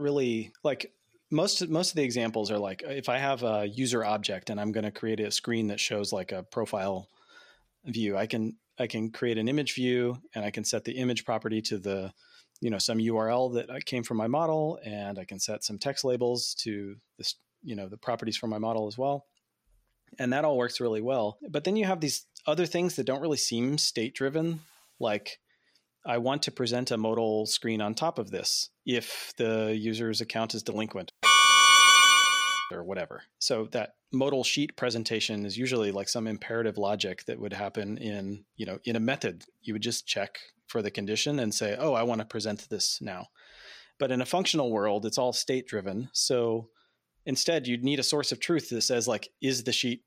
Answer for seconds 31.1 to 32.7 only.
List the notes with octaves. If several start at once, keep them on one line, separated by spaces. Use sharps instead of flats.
C#6 D6 F#6